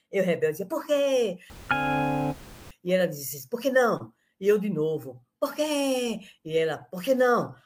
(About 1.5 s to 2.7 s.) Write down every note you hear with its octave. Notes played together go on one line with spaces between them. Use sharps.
D3 C4 G#5 F6